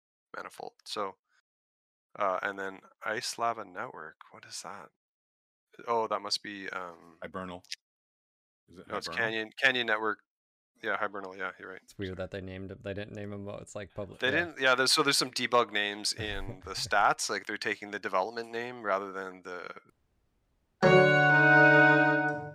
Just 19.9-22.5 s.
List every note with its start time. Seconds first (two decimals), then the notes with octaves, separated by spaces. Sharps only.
20.83 D3 F#3 C#5 F#5
21.32 D#4